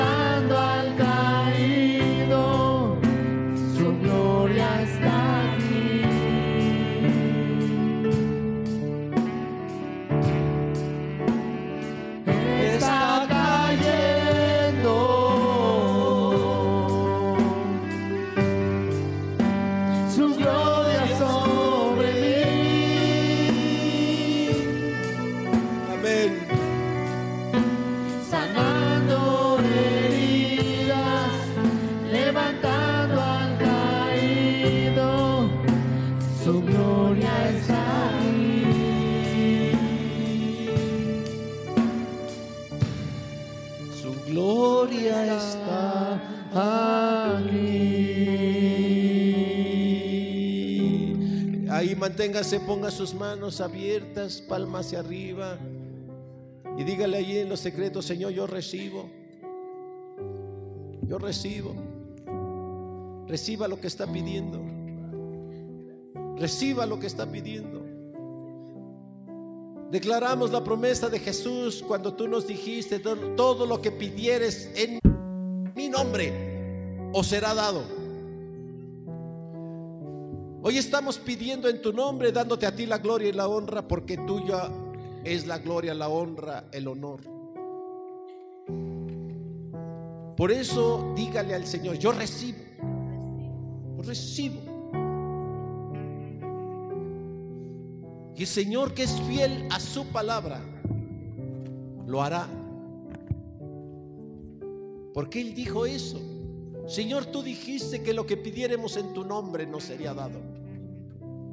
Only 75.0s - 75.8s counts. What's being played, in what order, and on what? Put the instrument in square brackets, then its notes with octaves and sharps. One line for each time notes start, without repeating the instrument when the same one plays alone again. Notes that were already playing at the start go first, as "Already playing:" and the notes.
[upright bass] F#3